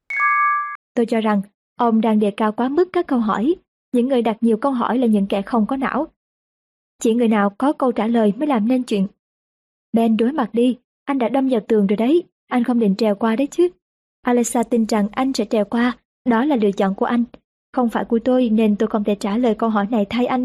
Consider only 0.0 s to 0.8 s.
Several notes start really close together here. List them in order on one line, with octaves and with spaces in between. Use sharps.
C#7 C7 G#6 D6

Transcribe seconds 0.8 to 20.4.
tôi cho rằng ông đang đề cao quá mức các câu hỏi. Những người đặt nhiều câu hỏi là những kẻ không có não. Chỉ người nào có câu trả lời mới làm nên chuyện. Ben đối mặt đi, anh đã đâm vào tường rồi đấy, anh không định trèo qua đấy chứ. Alexa tin rằng anh sẽ trèo qua, đó là lựa chọn của anh. Không phải của tôi nên tôi không thể trả lời câu hỏi này thay anh